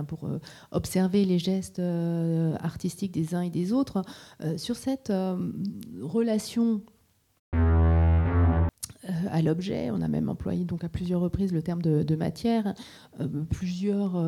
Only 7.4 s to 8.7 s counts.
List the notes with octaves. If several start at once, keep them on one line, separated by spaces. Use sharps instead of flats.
E2
F2
E2